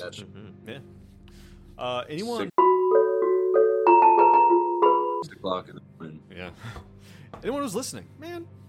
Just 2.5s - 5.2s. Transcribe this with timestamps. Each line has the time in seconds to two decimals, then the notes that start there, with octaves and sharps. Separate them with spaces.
2.58 F#4 B5
2.91 A4 C#5
3.22 F#4
3.54 A4 C#5
3.87 F4 A#5
4.02 A5
4.18 G#4 B4 A#5
4.34 A#5
4.50 F4
4.82 G#4 B4 B5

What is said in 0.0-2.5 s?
at you. Mhm. Yeah. Uh, anyone?